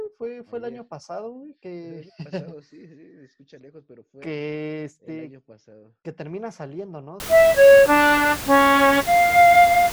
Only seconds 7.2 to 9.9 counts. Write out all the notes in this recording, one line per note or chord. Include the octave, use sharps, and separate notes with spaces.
E5
C#5
D4
C#4
F5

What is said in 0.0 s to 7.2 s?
fue, fue el año pasado, güey, El que, año pasado, sí, sí, se escucha lejos, pero fue que, el este, año pasado. que termina saliendo, ¿no?